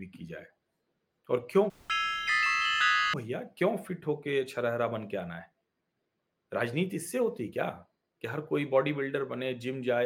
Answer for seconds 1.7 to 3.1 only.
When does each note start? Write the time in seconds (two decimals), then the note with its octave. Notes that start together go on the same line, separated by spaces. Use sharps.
1.90 E6 G#6 C7 D#7 F7 G7
2.27 D#6 A6 B6 C7 D#7
2.43 C#6 B6 E7
2.62 F#7 G7
2.80 D#6 F#6 G#6 A6 B6 F7